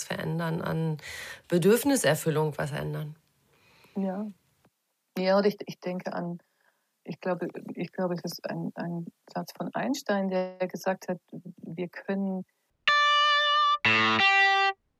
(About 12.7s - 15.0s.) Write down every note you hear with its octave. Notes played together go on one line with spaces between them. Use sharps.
D5
A2
G4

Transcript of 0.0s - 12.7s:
verändern, an Bedürfniserfüllung was ändern. Ja. Ja, und ich, ich denke an, ich glaube, ich glaube, es ist ein, ein Satz von Einstein, der gesagt hat, wir können